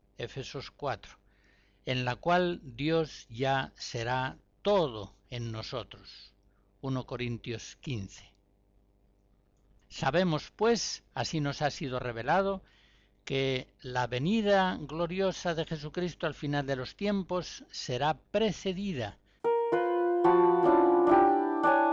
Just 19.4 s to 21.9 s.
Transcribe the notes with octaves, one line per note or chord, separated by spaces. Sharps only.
A#4
F4 B4 C5
F3 F#4 A5 B5
F3 C#4 D4 E4
D4 E4 G4
D4 C#5 G#5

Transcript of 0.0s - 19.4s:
Efesos 4 en la cual Dios ya será todo en nosotros. 1 Corintios 15. Sabemos, pues, así nos ha sido revelado, que la venida gloriosa de Jesucristo al final de los tiempos será precedida